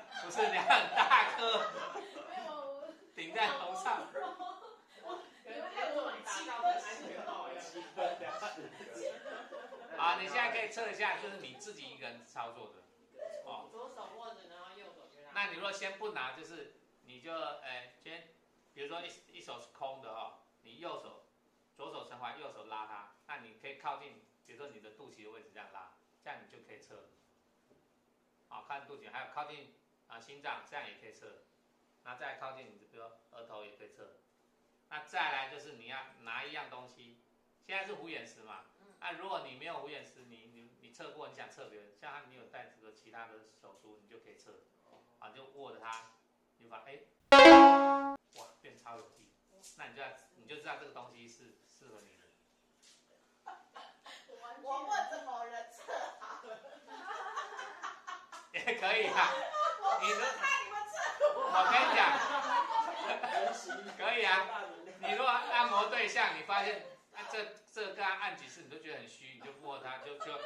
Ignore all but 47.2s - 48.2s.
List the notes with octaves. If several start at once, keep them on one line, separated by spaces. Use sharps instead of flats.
C#4
C5
E4
C#4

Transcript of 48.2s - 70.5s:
哇变超有力，那你就要你就知道这个东西是适合你。我问着某人测好了，也可以啊，我你如看你们这，我跟你讲，可以啊。你如果按摩对象，你发现啊这这个跟他按几次你都觉得很虚，你就摸他，就就